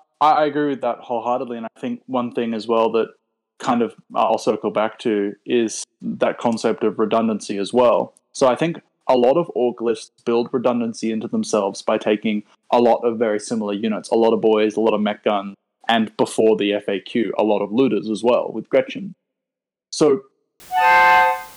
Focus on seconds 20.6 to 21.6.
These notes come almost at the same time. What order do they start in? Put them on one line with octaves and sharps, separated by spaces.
F#5 A5 D#6 C5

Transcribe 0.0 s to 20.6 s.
I agree with that wholeheartedly, and I think one thing as well that kind of I'll circle back to is that concept of redundancy as well. So I think a lot of org lists build redundancy into themselves by taking a lot of very similar units, a lot of boys, a lot of Mek Guns, and before the FAQ, a lot of looters as well with Gretchin. So